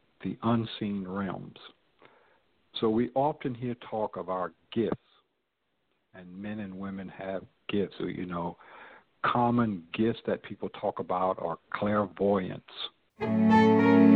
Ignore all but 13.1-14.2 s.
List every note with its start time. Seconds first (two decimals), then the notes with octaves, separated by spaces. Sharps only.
13.20 A2 F#3 A3 C#4 G#4
13.50 A4
13.78 A#4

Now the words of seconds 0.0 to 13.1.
the unseen realms. So we often hear talk of our gifts, and men and women have gifts. So, you know, common gifts that people talk about are clairvoyance,